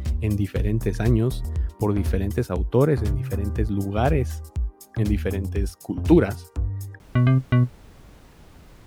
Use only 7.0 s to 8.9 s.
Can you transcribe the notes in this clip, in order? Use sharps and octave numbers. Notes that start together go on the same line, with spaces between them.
B2
C3
B2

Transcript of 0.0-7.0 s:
en diferentes años, por diferentes autores, en diferentes lugares, en diferentes culturas.